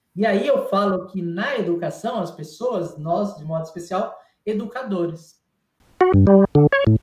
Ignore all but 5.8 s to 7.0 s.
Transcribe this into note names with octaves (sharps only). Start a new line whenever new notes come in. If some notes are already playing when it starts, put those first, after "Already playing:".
F#4
G2
G3
D3
C#5
A2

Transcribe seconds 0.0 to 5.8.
E aí eu falo que na educação, as pessoas, nós, de modo especial, educadores.